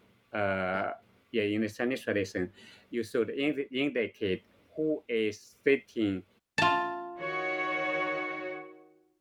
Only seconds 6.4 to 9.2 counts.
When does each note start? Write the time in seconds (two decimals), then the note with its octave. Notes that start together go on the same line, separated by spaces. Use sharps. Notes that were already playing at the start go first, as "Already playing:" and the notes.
6.58 F4 A5
7.16 D#3 F#4 C#5